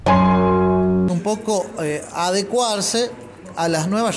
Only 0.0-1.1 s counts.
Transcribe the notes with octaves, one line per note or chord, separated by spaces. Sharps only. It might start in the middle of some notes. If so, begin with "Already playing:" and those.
F#2 C#5 G#5 C6